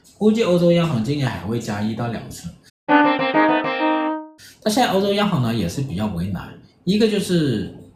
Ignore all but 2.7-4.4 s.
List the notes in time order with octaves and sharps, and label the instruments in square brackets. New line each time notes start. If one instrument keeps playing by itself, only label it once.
[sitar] B3 C#4 [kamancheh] D4
[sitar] A#3 C4
A#3 C4
[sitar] G#3 A#3 [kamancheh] D#4
[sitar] A3 B3
A#3 C4
[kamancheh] D#4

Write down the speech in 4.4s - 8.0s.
但现在欧洲央行呢也是比较为难，一个就是